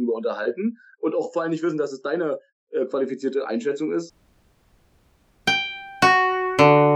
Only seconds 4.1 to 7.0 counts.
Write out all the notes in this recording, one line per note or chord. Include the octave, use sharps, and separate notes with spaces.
G5
F#4
D3